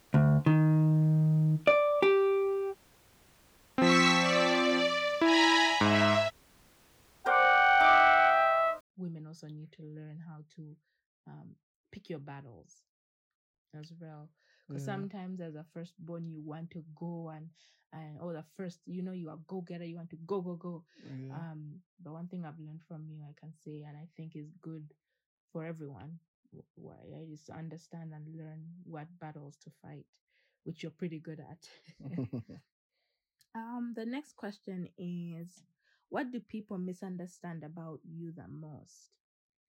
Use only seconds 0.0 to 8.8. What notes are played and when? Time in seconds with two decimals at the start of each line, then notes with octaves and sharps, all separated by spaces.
0.14 D2
0.46 D#3
1.67 D5
2.02 G4
3.78 F3 C4 C#6 E6 B6
4.20 D5
5.21 E4 G#5 A#5 B5
5.81 G#2 E5
7.26 A#4 C5 D5 F#5 G5
7.80 D#4 E5 D6